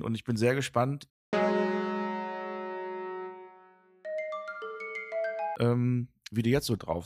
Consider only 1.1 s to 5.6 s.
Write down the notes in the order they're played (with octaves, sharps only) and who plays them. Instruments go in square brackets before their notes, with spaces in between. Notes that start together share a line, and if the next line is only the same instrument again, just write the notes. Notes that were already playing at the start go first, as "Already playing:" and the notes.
[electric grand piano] F#3 [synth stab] G#3
[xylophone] D#5
C7
D6
F6
A4
C#7
C7
E5
G6
G#5